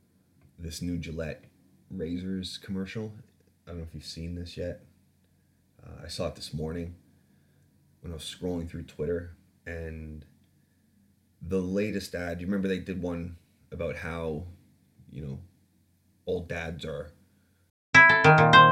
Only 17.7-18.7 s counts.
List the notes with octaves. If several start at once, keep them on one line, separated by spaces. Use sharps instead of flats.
E4
A4
D#3
A#2
C5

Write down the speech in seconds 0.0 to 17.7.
this new Gillette razors commercial. I don't know if you've seen this yet. Uh, I saw it this morning when I was scrolling through Twitter and the latest ad, you remember they did one about how, you know, old dads are